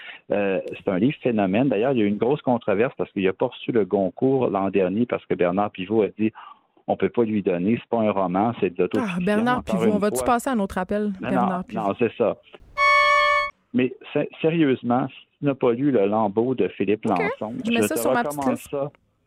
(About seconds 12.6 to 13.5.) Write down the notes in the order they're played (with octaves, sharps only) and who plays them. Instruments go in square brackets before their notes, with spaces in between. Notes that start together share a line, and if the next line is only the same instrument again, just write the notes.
[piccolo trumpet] D5 [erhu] C#6